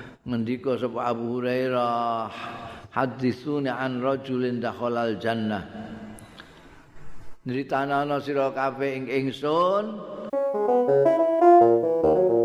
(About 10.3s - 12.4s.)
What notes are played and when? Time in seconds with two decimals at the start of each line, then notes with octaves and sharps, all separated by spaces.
10.33 C#4
10.54 G#3
10.68 B3
10.88 C#3
11.05 E4
11.19 E4
11.41 F4
11.61 A#2
11.83 E3
12.03 D#2
12.15 F#3
12.29 A#2